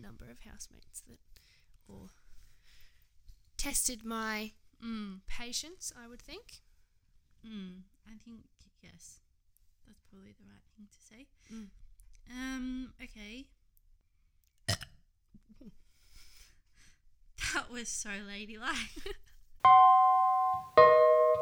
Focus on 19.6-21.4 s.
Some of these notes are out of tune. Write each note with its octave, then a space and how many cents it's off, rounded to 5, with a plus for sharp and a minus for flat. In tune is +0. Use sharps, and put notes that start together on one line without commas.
F#5 +25 C6 +0
B4 -25 D#5 +0 C6 +35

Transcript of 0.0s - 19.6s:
number of housemates that or tested my Mm. patience, I would think. Mm. I think yes, that's probably the right thing to say. Mm. Um. Okay. that was so ladylike.